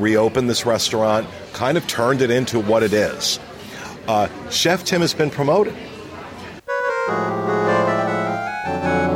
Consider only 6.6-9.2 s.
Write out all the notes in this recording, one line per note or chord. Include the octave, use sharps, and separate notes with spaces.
B4 C#5
C#5
A#4 C5
A2 F3 G#3 F#4 G#4
G4
F#4 G#4
C5 D5
D5 E5
G5
E5 F#5
F5 G5
F#5 G#5
F2 D3 F#3 G5 A5
F#5 G#5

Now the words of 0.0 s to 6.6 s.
reopened this restaurant, kind of turned it into what it is. Uh, Chef Tim has been promoted,